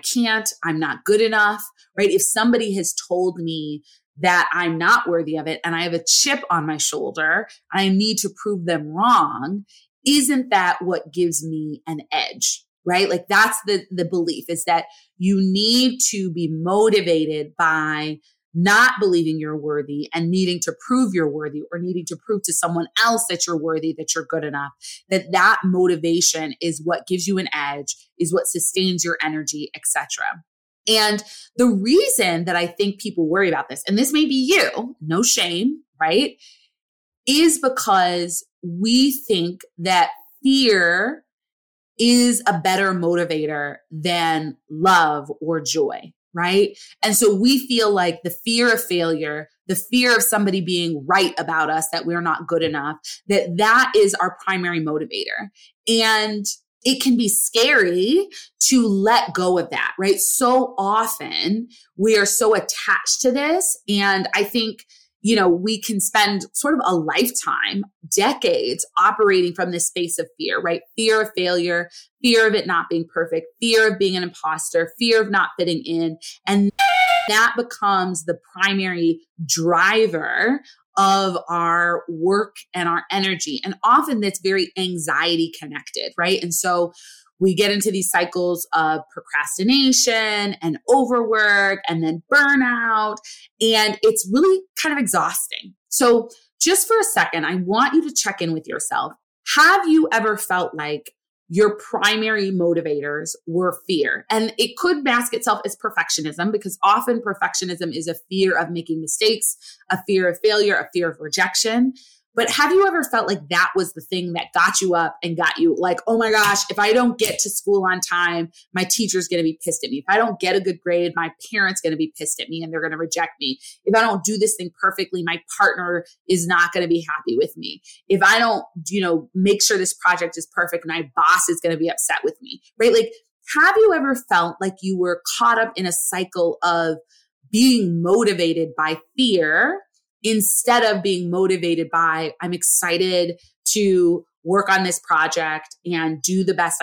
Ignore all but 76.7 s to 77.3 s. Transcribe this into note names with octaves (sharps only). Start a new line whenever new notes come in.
G5
F5
F#5
F5